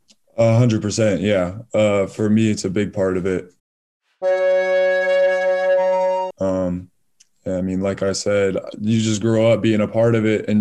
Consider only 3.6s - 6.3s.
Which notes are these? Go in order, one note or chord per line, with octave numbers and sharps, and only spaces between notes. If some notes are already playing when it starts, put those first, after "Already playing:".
F#3 C#5
A#5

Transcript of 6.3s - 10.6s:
Um, I mean, like I said, you just grow up being a part of it and